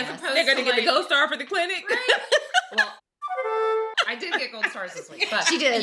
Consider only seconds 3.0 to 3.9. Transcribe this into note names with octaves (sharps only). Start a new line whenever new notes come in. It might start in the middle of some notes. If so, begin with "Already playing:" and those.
D6
F#5
C5
A4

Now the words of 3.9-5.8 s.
did get gold stars this week, but She did.